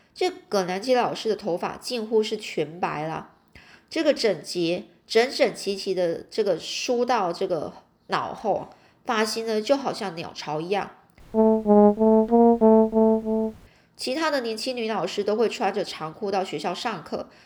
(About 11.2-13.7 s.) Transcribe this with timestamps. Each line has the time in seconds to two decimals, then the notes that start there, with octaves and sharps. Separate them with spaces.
11.35 A3
11.66 G#3
11.98 A3
12.30 A#3
12.61 A3
12.93 A3
13.24 A3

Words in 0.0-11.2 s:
这葛南基老师的头发近乎是全白了，这个整洁、整整齐齐的这个梳到这个脑后，发型呢就好像鸟巢一样。